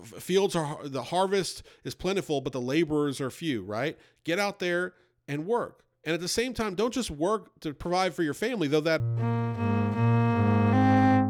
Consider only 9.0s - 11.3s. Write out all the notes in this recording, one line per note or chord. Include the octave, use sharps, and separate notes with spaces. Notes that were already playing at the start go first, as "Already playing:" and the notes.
Already playing: A#2
A#3
G#2 A#3
A#2 A#3
G#2
C4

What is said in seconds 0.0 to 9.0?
fields are the harvest is plentiful, but the laborers are few. Right? Get out there and work. And at the same time, don't just work to provide for your family, though that